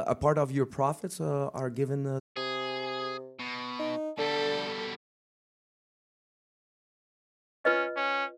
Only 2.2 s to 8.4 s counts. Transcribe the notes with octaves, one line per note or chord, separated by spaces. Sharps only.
C3 G#4
B2
D#4
B2 D3 G3 A4
C#4 F4 B4 D#5
C#4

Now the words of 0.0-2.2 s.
a part of your profits uh, are given uh,